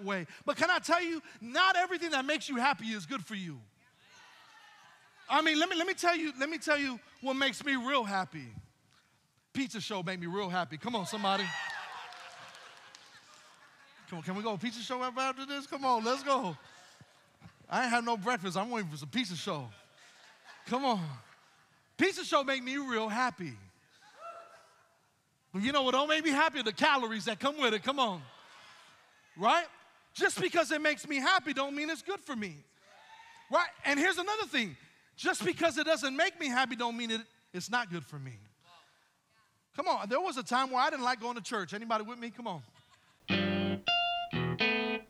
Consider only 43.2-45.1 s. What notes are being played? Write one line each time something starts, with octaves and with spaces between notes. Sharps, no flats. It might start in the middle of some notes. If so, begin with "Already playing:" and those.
G2 F3 G3
F5
E2 B2
A3 B3